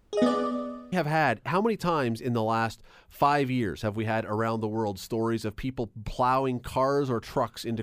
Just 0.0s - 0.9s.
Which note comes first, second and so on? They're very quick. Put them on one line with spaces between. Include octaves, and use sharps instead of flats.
G#4 D#5 B3 D5